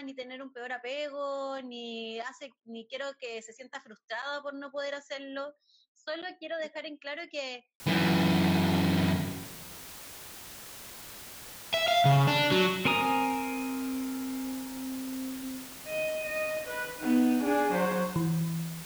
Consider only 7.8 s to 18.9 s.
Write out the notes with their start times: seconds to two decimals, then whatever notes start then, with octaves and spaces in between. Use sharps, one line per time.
7.87 F#2 E3
11.74 E5
11.88 F5
12.05 C#3
12.27 D4
12.52 F#3
12.85 C4 A#4 G#5 A#5 D#6
15.88 D#5
16.26 D#5
16.68 B4
17.00 B3 D#4
17.44 D4 G#4
17.73 F#3 C5
18.16 E3